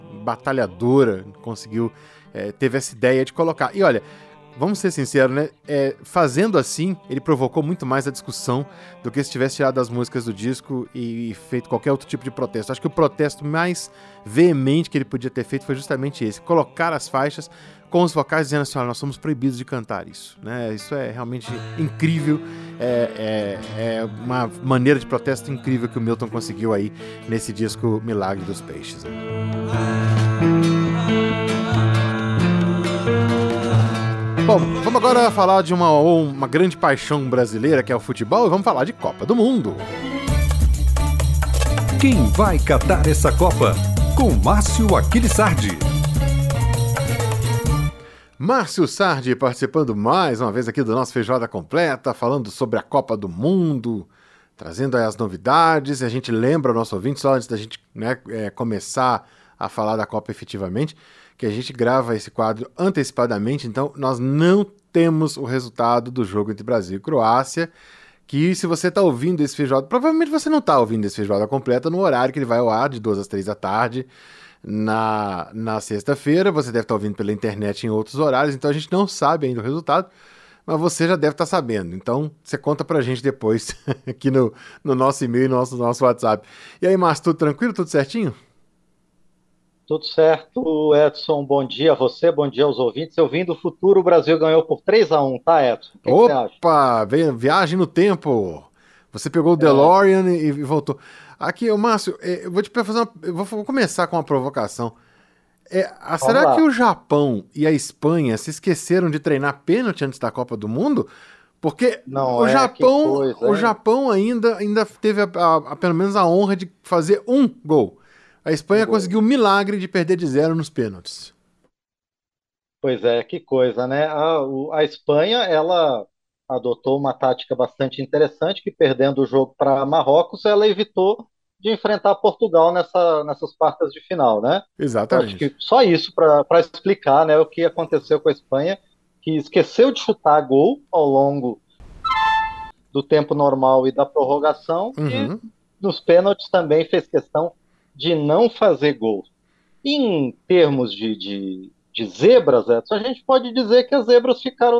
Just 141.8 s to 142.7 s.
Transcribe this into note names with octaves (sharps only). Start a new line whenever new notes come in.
E6
C6
A5